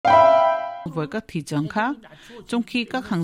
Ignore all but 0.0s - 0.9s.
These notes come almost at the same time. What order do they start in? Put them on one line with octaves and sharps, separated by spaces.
F5 G5 B5 E5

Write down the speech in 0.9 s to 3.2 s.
với các thị trường khác. Trong khi các hàng